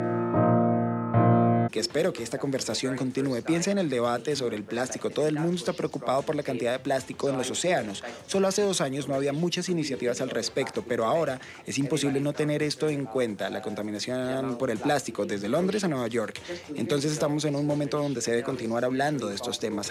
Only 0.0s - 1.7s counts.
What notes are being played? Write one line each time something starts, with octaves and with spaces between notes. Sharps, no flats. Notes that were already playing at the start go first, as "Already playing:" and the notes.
Already playing: A#2 F3 D#4
A#2 F3 D#4
A#2 F3 D#4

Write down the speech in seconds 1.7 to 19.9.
que espero que esta conversación continúe. Piensa en el debate sobre el plástico. Todo el mundo está preocupado por la cantidad de plástico en los océanos. Solo hace dos años no había muchas iniciativas al respecto, pero ahora es imposible no tener esto en cuenta, la contaminación por el plástico desde Londres a Nueva York. Entonces estamos en un momento donde se debe continuar hablando de estos temas.